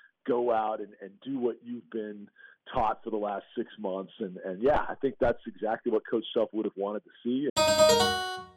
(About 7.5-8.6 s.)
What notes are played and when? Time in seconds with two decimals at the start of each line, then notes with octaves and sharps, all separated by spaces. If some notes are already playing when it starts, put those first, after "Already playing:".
7.57 D#4
7.68 D#4
7.78 D#4
7.89 A#4
8.00 F#4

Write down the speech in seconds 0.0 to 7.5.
go out and, and do what you've been taught for the last six months. And, and yeah, I think that's exactly what Coach Self would have wanted to see.